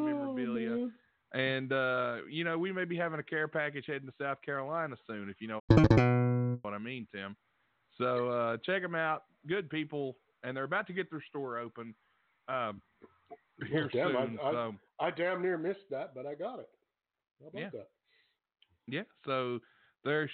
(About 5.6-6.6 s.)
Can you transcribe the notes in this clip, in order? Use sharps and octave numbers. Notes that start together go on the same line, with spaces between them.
A2
D#3
G#2
A2
B2